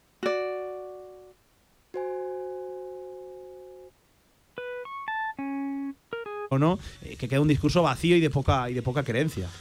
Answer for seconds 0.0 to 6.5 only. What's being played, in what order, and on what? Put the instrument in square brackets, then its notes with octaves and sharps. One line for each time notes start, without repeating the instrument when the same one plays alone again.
[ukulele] F#4 D5
[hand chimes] F#4 C5 G#5
[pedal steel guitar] B4
C#6
A5
C#4
A#4
G#4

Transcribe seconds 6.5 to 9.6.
o no, eh, que queda un discurso vacío y de poca, y de poca creencia.